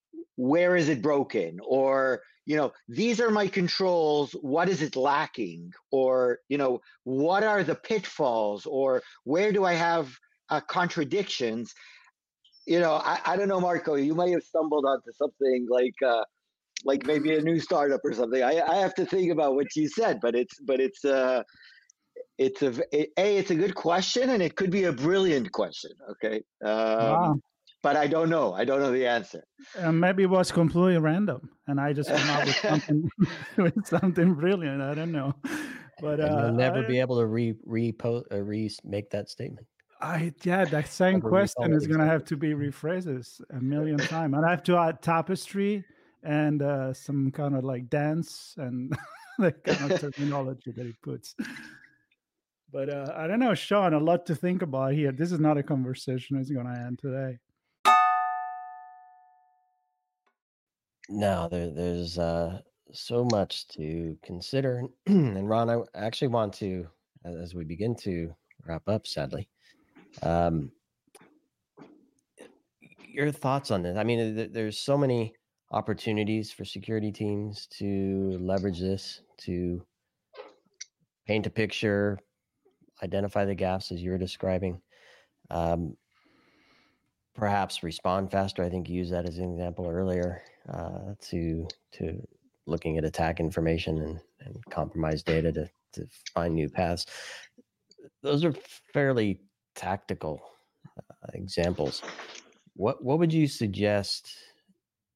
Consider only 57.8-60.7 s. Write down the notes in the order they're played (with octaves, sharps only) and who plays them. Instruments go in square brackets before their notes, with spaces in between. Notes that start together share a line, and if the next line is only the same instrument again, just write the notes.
[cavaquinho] F#5 A5 D#6